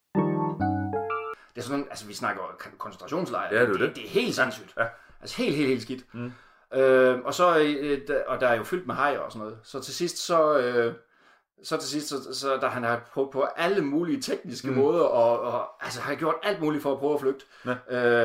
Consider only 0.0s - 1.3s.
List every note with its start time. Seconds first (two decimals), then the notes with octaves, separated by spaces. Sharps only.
0.15 D#3 F3 G3 A5 A#5 C#6
0.60 G2 C#4 D#4 F#5
0.93 A4 F5 G#5
1.10 D6 E6 F6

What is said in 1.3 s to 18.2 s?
Det er sådan, altså, vi snakker kon- koncentrationslejre. Ja, det er det, det. det er helt sindssygt. Ja. Altså, helt, helt, helt skidt. Mm. Øh, og så, øh, der, og der er jo fyldt med hajer og sådan noget. Så til sidst, så, øh, så til sidst, så, så da han har prøvet på alle mulige tekniske mm. måder, og, og altså har gjort alt muligt for at prøve at flygte, Ja.